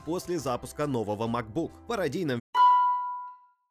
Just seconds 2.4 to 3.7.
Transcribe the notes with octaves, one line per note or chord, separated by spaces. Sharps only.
B5 F6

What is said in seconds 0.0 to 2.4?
после запуска нового MacBook. В пародийном